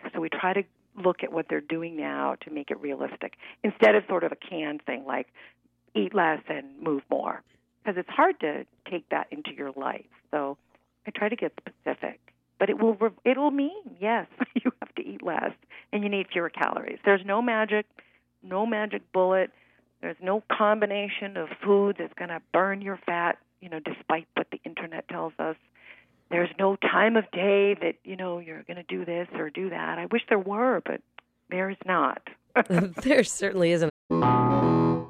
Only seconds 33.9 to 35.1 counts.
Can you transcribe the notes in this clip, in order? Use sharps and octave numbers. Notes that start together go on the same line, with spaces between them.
E2
D#1 B2
C#2
E2